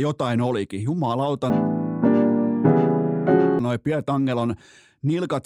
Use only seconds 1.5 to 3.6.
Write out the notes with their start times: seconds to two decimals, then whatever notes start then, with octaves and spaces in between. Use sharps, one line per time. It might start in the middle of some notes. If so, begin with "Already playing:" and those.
Already playing: A2 E3 G3 B3 D4
2.02 A#2 G3 A#3 D4
2.64 C#3 E3 G3 B3
3.27 C#3 F3 G#3 C#4 F#4